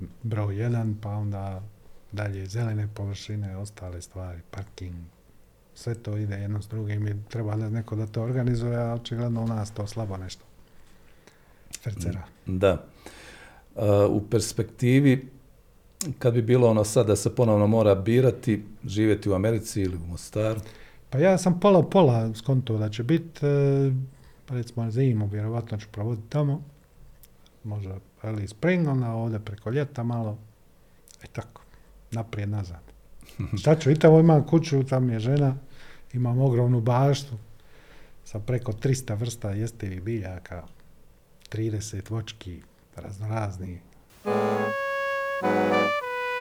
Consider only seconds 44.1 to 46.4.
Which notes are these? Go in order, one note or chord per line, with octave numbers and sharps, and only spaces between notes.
A2 G#3 B3 D5
C#5
G#2 F#3 B3 B4
D5
B4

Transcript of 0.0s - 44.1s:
broj jedan, pa onda dalje zelene površine, ostale stvari, parking, sve to ide jedno s drugim i treba da neko da to organizuje, a očigledno u nas to slabo nešto. Fercera. Da. u perspektivi, kad bi bilo ono sad da se ponovno mora birati, živjeti u Americi ili u Mostaru? Pa ja sam pola pola skonto da će biti, e, recimo zimu, vjerovatno ću provoditi tamo, možda early spring, onda ovdje preko ljeta malo, i tako, naprijed, nazad. Šta ću, i tamo imam kuću, tam je žena, imam ogromnu baštu sa preko 300 vrsta jestivih biljaka, 30 vočki, raznorazni.